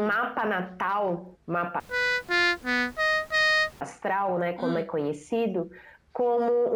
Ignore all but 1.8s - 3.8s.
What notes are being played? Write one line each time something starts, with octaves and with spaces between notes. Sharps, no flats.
B4
F4
B3
D#5
D#5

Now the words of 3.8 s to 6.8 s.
astral, né, como hum. é conhecido, como